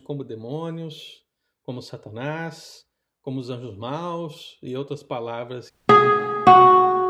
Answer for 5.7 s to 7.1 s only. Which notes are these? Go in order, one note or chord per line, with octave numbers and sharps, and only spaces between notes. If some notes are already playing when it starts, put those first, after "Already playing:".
G#4
F#4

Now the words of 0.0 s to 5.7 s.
como demônios, como Satanás, como os anjos maus e outras palavras